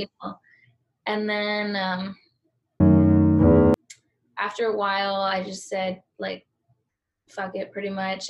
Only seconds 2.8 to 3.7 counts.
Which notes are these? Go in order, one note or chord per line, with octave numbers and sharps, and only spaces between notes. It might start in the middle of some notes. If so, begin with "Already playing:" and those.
Already playing: F#2 D#3 A3 D#4
E2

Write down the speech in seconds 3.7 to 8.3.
after a while, I just said, like, fuck it pretty much.